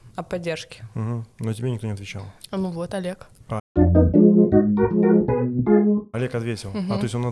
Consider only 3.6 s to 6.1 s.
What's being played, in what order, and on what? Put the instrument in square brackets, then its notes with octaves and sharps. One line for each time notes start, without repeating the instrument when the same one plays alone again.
[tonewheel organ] F2 D4 F4
B3 D#4
F3 G#3 D4
G#2 D#4 F#4
F#4 A#4
F3 G#3
F#4 A#4
B2 G#4 B4
G#3 F4 G#4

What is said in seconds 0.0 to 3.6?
о поддержке. Мгм. Но тебе никто не отвечал. Ну вот, Олег. А